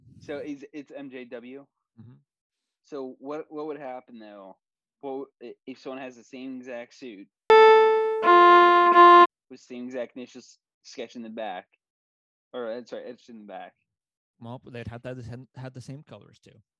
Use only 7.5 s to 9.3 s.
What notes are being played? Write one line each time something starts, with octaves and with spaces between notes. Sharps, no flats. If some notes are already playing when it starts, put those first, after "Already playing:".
Already playing: A4
F4
F4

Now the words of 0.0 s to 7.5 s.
so is it's MJW. Mhm. So what what would happen though? Well, if someone has the same exact suit